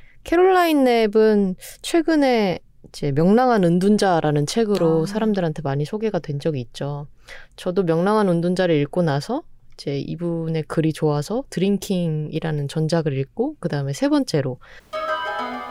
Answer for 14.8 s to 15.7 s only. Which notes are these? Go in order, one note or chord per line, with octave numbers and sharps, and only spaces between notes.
D#4 C#5 D#5 E6
C5 B5 G6
A4 E5 G#5
B3 D#5 F5
D5